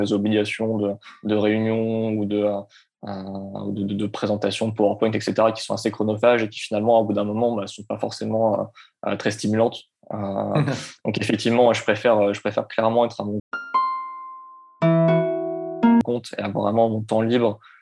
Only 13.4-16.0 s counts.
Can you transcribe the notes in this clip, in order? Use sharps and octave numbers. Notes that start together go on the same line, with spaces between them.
F6
C6
E3
F#4
A#3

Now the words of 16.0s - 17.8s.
compte et avoir vraiment mon temps libre